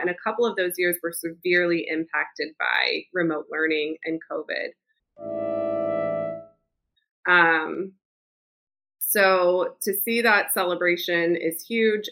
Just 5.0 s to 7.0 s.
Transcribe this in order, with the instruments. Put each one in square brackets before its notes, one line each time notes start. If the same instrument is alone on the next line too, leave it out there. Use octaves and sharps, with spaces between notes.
[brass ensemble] A1 G#2 E3 D5 E5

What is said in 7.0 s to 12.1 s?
Um, so to see that celebration is huge.